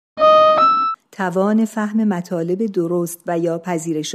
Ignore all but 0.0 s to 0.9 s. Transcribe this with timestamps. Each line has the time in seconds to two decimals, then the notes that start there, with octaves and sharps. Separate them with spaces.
0.20 D#5
0.60 E6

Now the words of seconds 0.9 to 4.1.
توان فهم مطالب درست و یا پذیرش